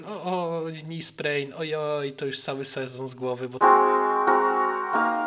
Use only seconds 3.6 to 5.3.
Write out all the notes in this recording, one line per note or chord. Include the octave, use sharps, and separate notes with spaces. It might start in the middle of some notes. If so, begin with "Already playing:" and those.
G#3 C4 F#4 A#4
G#3 C4 F#4 A#4
A#3 D#4 A#4 F5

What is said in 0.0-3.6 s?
o, o knee sprain, ojoj, to już cały sezon z głowy, bo